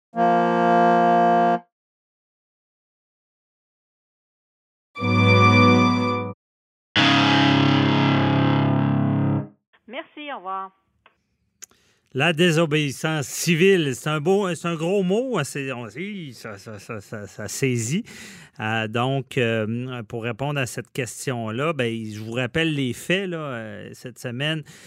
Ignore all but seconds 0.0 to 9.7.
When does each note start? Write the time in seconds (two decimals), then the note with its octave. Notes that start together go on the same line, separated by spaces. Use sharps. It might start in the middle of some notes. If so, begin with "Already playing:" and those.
0.15 F3 A#3
5.00 G#2 F#3 B3 D6
6.97 G#2 C#3